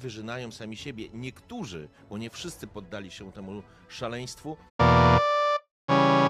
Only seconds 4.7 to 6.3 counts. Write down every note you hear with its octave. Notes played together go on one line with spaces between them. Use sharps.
E2 B2 A#3 D5
C#3 E3 G3 C#4 C#5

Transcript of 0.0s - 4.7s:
wyżynają sami siebie. Niektórzy, bo nie wszyscy poddali się temu szaleństwu,